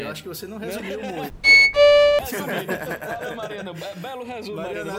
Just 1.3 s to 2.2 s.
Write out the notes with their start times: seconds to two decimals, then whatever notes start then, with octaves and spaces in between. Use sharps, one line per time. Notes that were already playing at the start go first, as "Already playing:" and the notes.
1.45 C#7
1.76 D5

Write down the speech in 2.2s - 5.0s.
Resumido. Valeu, Mariana. Be- Belo resumo, Mariana, Mariana.